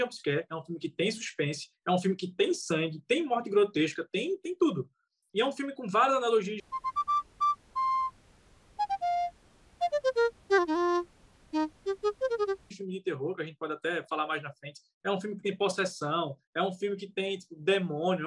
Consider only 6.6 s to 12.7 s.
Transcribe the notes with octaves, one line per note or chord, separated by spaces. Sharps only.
C6
C6
D6
D6
D6
C6
G#5
G5
F5
F5
D5
C5
A#4
G4
F4
D#4
F4
D#4
G4
G#4
C5
A#4
G#4
G4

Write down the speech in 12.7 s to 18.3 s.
de filme de terror, que a gente pode até falar mais na frente. É um filme que tem possessão, é um filme que tem tipo, demônio,